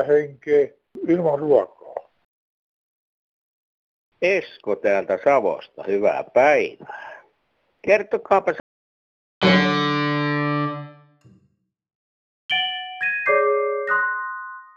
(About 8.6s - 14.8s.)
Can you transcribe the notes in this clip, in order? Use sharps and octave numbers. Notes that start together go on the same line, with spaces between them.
F#2 D3 C#4
F#5 A6 D7 F#7 G7
G#6 A#6 D#7
G#4 C#5 D5 D6 G6 C7
C6 D#6 F#6 A#6